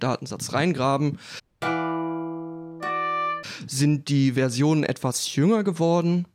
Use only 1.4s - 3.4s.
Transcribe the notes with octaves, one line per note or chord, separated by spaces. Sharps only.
E3 D5 F5 F#5
F#4 D5